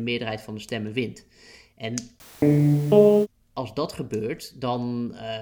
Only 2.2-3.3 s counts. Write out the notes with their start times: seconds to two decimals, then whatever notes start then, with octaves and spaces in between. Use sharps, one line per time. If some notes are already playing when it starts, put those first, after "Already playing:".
2.42 D3
2.92 G#3